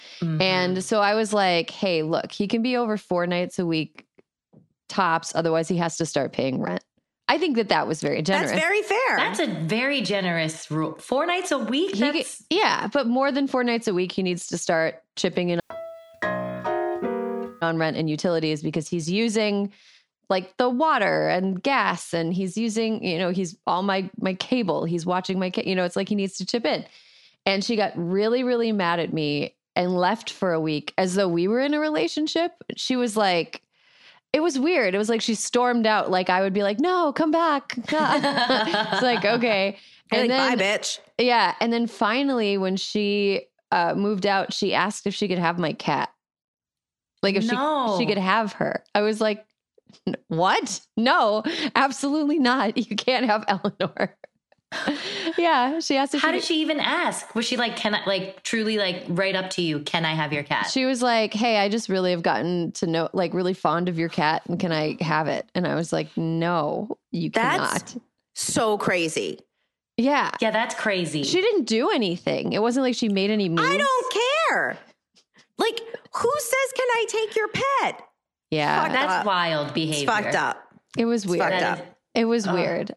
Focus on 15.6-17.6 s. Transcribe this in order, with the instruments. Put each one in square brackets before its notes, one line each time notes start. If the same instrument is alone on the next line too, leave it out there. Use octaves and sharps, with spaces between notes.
[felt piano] E5
B1 D#5 C6 G#6 A#6
F4 G#4 D#5 F#5 A#5 D#6
G3 A#3 B4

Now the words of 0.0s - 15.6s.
Mm-hmm. And so I was like, "Hey, look, he can be over 4 nights a week tops, otherwise he has to start paying rent." I think that that was very generous. That's very fair. That's a very generous rule. Four nights a week? He, yeah, but more than four nights a week, he needs to start chipping in